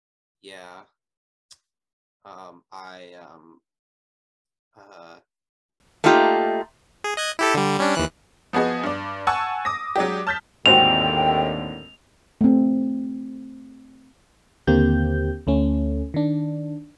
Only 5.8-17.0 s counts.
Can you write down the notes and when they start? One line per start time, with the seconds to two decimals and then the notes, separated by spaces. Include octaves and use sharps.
6.04 A3 A#3 D#4 F4 G4
7.04 G#4
7.17 D#5 F#6 G#6
7.39 E4 G4 A4
7.54 D3 G3
7.78 G3 C#4 D4
7.95 D#2 E3 F#6
8.53 F3 B3 F#4 G#4 D#5
8.83 G2 D5
9.27 F#5 G#5 A5 C#6 E6
9.65 D6 D#6 A#6
9.96 F#3 G#3 D4 G4
10.27 A5 F6 G6 A6 B6
10.66 G#1 D#2 A2 D3 C4 F#4 G5 F7
12.41 A3 C4
14.67 D#2 D3 A#3 C4 G4 G6
15.47 D2 A3 C#4
16.14 D#3 D4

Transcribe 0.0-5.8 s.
yeah, um, I um, uh,